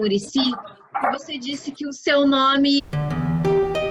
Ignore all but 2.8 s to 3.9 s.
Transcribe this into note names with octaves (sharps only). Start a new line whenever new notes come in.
D3
E2
G4
D#5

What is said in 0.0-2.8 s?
Murici, e você disse que o seu nome